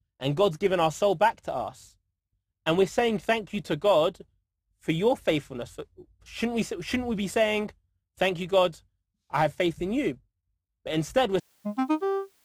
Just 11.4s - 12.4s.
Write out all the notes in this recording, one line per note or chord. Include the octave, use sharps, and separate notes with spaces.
G#3
C4
D#4
G4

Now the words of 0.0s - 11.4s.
and God's given our soul back to us. And we're saying thank you to God for your faithfulness. Shouldn't we, shouldn't we be saying, thank you, God, I have faith in you. But instead we're